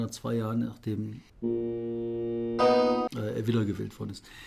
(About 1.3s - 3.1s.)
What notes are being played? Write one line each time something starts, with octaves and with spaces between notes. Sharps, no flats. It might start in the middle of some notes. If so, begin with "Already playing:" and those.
A#2
B3 D#4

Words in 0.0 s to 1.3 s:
nach zwei Jahren, nachdem